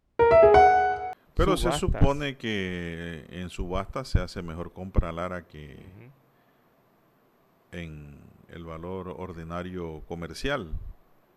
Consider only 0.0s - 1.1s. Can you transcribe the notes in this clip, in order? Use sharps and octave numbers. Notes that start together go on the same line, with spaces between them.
A#4
E5
G#4
F#5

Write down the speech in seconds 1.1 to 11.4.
Pero se subastas. supone que en subasta se hace mejor compra Lara que en el valor ordinario comercial.